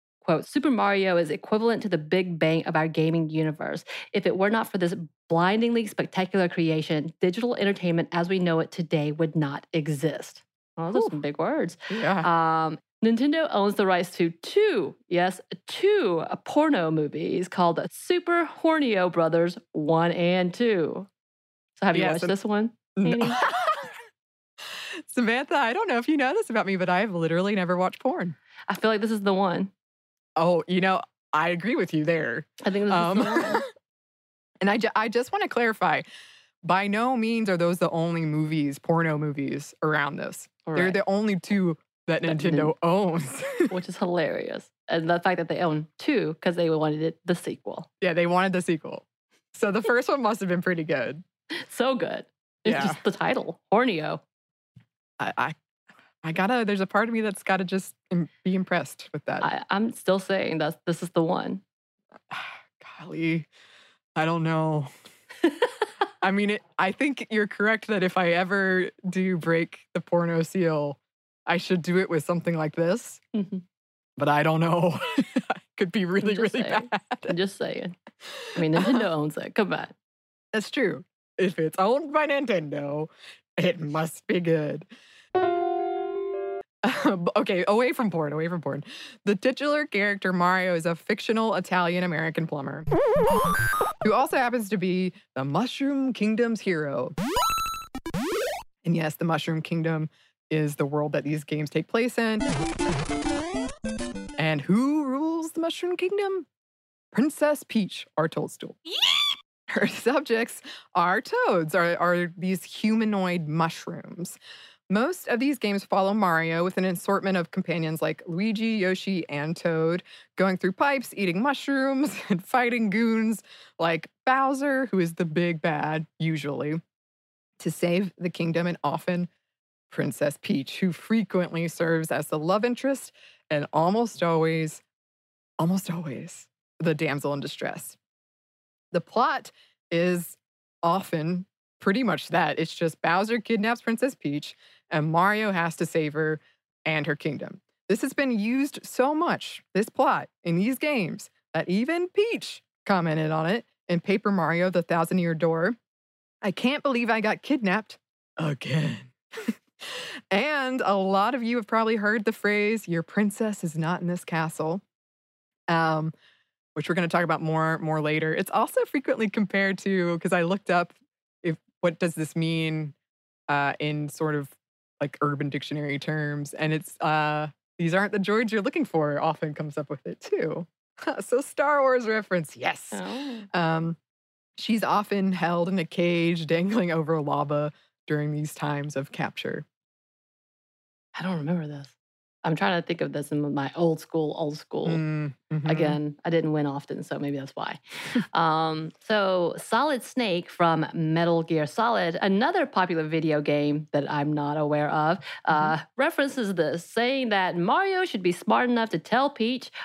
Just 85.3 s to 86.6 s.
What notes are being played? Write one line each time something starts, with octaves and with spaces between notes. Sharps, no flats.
F#4
F4 G4
F#5
G4
G4
G4
D5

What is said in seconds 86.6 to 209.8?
Um, okay, away from porn, away from porn. The titular character Mario is a fictional Italian American plumber who also happens to be the Mushroom Kingdom's hero. And yes, the Mushroom Kingdom is the world that these games take place in. And who rules the Mushroom Kingdom? Princess Peach, our toadstool. Her subjects are toads, are, are these humanoid mushrooms. Most of these games follow Mario with an assortment of companions like Luigi, Yoshi, and Toad, going through pipes, eating mushrooms, and fighting goons like Bowser, who is the big bad, usually, to save the kingdom, and often Princess Peach, who frequently serves as the love interest and almost always, almost always, the damsel in distress. The plot is often pretty much that. It's just Bowser kidnaps Princess Peach and Mario has to save her and her kingdom. This has been used so much, this plot, in these games, that even Peach commented on it in Paper Mario The Thousand Year Door. I can't believe I got kidnapped again. and a lot of you have probably heard the phrase, Your princess is not in this castle. Um, which we're going to talk about more more later. It's also frequently compared to because I looked up if what does this mean uh, in sort of like urban dictionary terms, and it's uh, these aren't the droids you're looking for. Often comes up with it too. so Star Wars reference, yes. Oh. Um, she's often held in a cage, dangling over lava during these times of capture. I don't remember this. I'm trying to think of this in my old school, old school. Mm, mhm. Again, I didn't win often, so maybe that's why. um, so, Solid Snake from Metal Gear Solid, another popular video game that I'm not aware of, uh, references this, saying that Mario should be smart enough to tell Peach